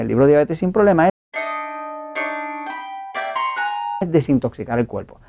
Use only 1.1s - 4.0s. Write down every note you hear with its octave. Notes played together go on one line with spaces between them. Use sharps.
D4 D#4 D#5
D4 D#4 C#5
G5 B5
A#3 D5 E5 G5
A#5 C6 C#6
G#5 A#5 F#6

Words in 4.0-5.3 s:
es desintoxicar el cuerpo.